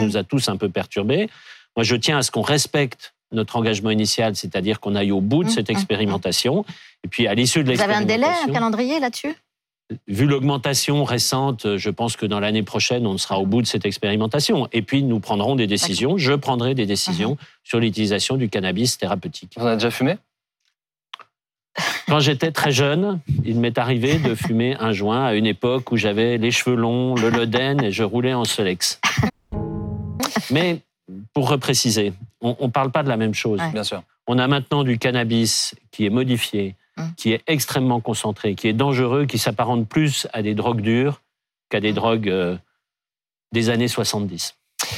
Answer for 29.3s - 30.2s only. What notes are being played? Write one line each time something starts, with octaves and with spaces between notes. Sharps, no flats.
F#2 A2 D#3 G#3 A3